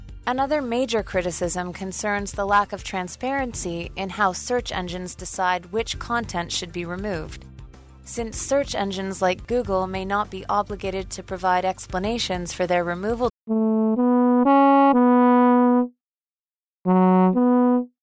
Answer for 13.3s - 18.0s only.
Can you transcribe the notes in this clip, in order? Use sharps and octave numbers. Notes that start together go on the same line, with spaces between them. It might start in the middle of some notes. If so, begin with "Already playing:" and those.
A3
B3
C#4
B3
F#3
B3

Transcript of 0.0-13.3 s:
Another major criticism concerns the lack of transparency in how search engines decide which content should be removed. Since search engines like Google may not be obligated to provide explanations for their removal